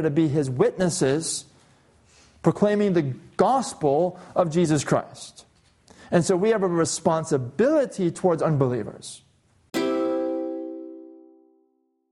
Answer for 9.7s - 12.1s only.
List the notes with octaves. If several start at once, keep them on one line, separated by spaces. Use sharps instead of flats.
C4 E4 G4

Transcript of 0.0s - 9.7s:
to be his witnesses, proclaiming the gospel of Jesus Christ. And so we have a responsibility towards unbelievers.